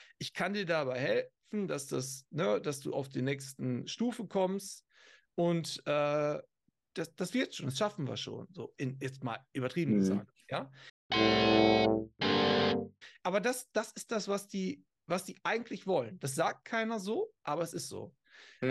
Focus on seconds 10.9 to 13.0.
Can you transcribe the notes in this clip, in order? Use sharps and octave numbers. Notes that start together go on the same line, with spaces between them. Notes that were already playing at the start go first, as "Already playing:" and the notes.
C2 A2 F#5 C6
G2 D3 G#3 A#3 C4